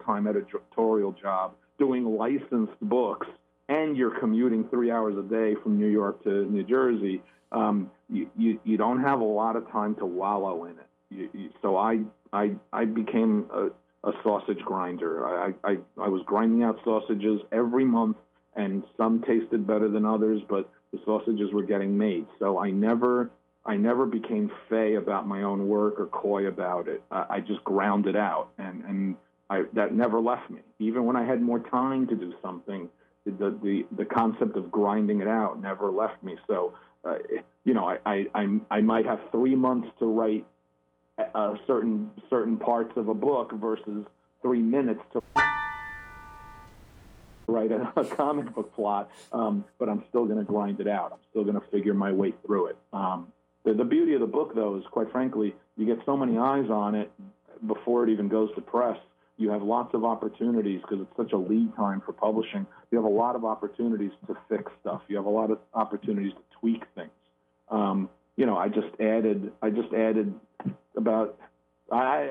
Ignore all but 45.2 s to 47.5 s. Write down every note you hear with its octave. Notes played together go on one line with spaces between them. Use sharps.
A5 A#5 D6 F#6 A6 B6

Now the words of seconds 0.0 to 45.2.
time editorial job doing licensed books and you're commuting three hours a day from New York to New Jersey, um, you, you, you don't have a lot of time to wallow in it. You, you, so I, I, I became a, a sausage grinder. I, I, I was grinding out sausages every month, and some tasted better than others, but the sausages were getting made. So I never I never became fey about my own work or coy about it. I just ground it out, and and I, that never left me. Even when I had more time to do something, the the the concept of grinding it out never left me. So, uh, you know, I, I I I might have three months to write uh, certain certain parts of a book versus three minutes to